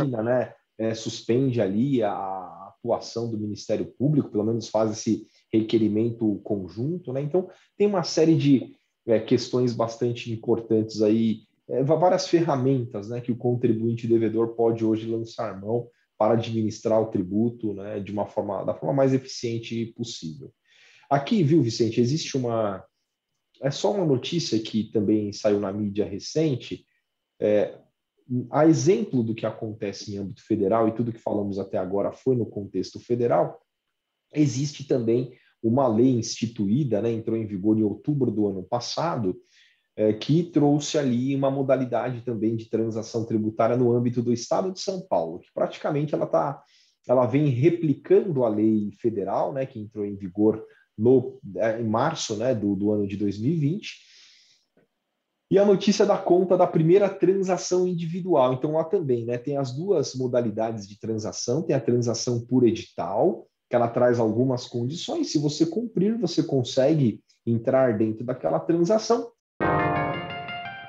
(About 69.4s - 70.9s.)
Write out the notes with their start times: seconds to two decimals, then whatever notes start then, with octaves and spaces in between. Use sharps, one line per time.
69.61 G1 F2 C3 D#3 D#4
69.79 F4
69.96 C#5
70.14 F5
70.30 F5
70.48 F5
70.65 G5